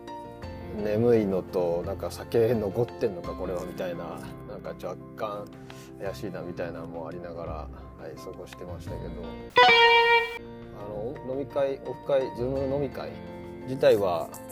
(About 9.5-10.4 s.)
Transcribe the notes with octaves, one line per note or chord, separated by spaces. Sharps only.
B4
F#5
A#4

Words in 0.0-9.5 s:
眠いのとなんか酒残ってんのかこれはみたいななんか若干怪しいなみたいなのもありながら、はい、過ごしてましたけど